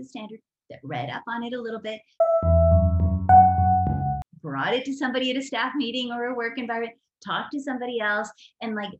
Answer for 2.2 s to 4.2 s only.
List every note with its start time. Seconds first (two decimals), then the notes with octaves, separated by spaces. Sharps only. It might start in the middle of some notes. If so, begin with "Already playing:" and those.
Already playing: E5
2.43 E2
2.71 F#2
3.00 F#2
3.29 F#2 F#5
3.58 F#2
3.87 C#2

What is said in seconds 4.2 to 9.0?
brought it to somebody at a staff meeting or a work environment talked to somebody else and like